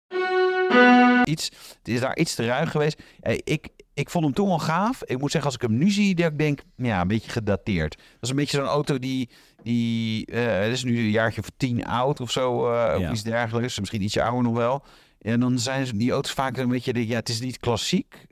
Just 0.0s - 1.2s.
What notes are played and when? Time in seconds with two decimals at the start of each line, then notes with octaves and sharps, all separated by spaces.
0.13 F#4
0.70 B3